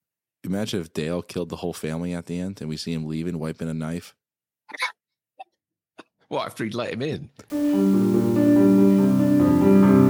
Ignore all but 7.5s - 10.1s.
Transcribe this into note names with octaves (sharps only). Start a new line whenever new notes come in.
D4
G3
A#2
A#2
D4
G3
G3
C3
D4
F2
G3
C3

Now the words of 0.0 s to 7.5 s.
imagine if Dale killed the whole family at the end and we see him leaving, wiping a knife. What after he'd let him in?